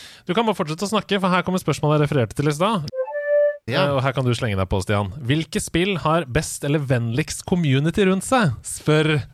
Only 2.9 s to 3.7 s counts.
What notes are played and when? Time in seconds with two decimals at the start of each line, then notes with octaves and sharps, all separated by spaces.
2.95 C5
3.02 A5
3.10 D5